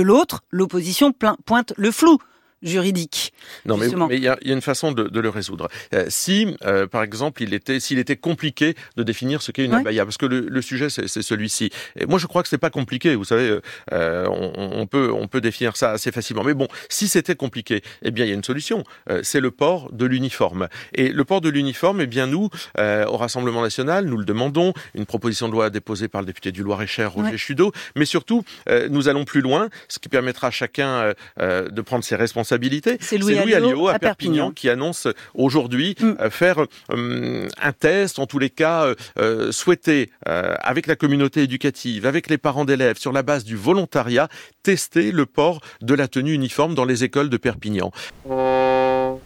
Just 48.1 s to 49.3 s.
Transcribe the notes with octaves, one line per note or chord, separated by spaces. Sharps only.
C3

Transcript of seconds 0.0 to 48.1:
l'autre, l'opposition pointe le flou juridique. Non, mais il y, a, une façon de, le résoudre. Euh, si, euh, par exemple, il était, s'il était compliqué de définir ce qu'est une abaya, parce que le, sujet c'est celui-ci. Et moi, je crois que c'est pas compliqué. Vous savez, euh, on, peut on peut définir ça assez facilement. Mais bon, si c'était compliqué, eh bien, il y a une solution. c'est le port de l'uniforme. Et le port de l'uniforme, eh bien, nous, au Rassemblement national, nous le demandons. Une proposition de loi déposée par le député du Loir-et-Cher, Roger Chudeau. Mais surtout, nous allons plus loin, ce qui permettra à chacun de prendre ses responsabilités c'est Louis, Alliot, à, Perpignan, qui annonce aujourd'hui mm. euh, faire euh, un test, en tous les cas euh, souhaiter, avec la communauté éducative, avec les parents d'élèves, sur la base du volontariat, tester le port de la tenue uniforme dans les écoles de Perpignan.